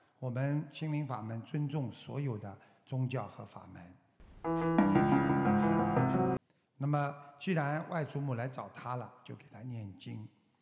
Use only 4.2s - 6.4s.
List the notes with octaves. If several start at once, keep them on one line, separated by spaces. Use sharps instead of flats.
E3
E3
G2
C#2
C#3
C#2
G#2
E3
G#2
C3
F#3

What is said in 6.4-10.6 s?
那么，既然外祖母来找他了，就给他念经。